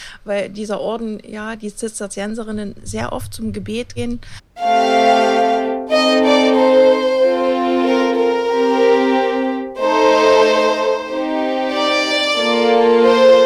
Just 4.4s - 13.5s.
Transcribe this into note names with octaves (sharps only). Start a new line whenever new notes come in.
A3 C4 G4 F5
C4 D#4 A4 D#5
D5
C5
C4 F4 A4
A#4
A#4
C4 G4
A3 D#4 A4 C5
C4 D#4 G4
D5
A#3 F4 A4
C5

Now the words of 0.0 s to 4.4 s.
weil dieser Orden, ja, die Zisterzienserinnen sehr oft zum Gebet gehen.